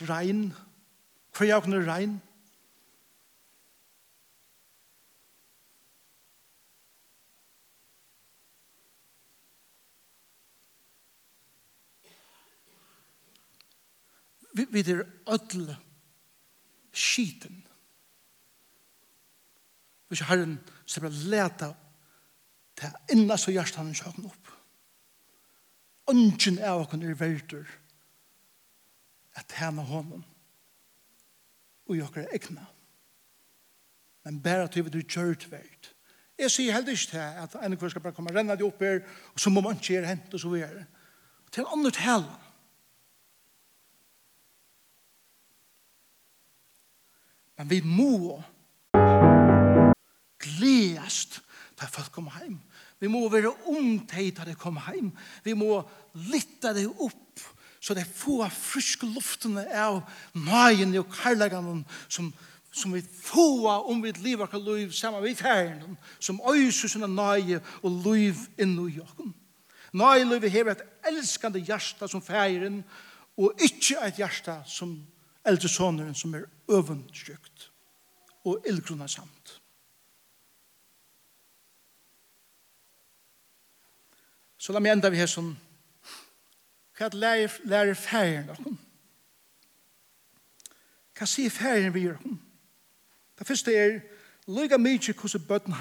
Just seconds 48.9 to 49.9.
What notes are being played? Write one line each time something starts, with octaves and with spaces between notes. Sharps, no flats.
G2 G#4
D#3 G#3 B3 E4
G2
D#3 G#3 B3 E4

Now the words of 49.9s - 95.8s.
gledast til folk kommer heim. Vi må være omteit til de kommer heim. Vi må lytte det opp så de får friske luftene av nøyen og karlagene som, som vi får om vi lever akkur liv sammen med ferien som øyser sine nøye og liv inn i okken. Nøye liv er et elskende hjerte som ferien og ikke et hjerte som eldre soneren som er øvendtrykt og ildgrunna samt. Så la meg enda vi her som hva lærer, lærer færen dere? Hva sier færen vi gjør? Det første er lyga mykje hvordan bøtten